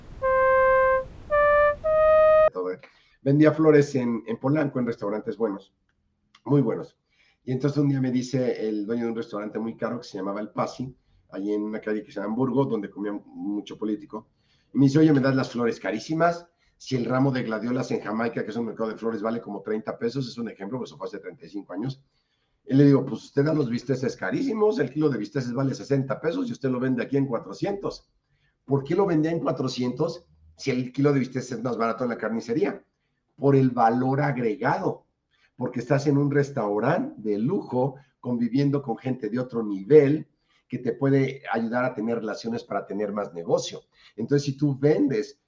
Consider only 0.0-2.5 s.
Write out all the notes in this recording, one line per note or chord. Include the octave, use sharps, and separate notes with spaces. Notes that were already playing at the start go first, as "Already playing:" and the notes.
C5
D5
D#5